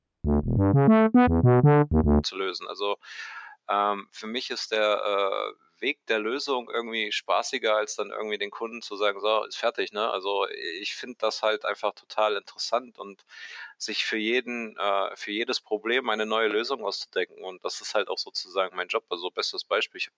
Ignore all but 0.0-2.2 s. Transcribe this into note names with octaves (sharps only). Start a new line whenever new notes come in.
D2
E1
G2
C#3
A3
B3
E2
B2
D3
D#2
D2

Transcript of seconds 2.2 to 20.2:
zu lösen. Also ähm, für mich ist der äh, Weg der Lösung irgendwie spaßiger, als dann irgendwie den Kunden zu sagen, so, ist fertig, ne? Also ich finde das halt einfach total interessant und sich für jeden, äh, für jedes Problem eine neue Lösung auszudenken. Und das ist halt auch sozusagen mein Job. Also bestes Beispiel, ich habe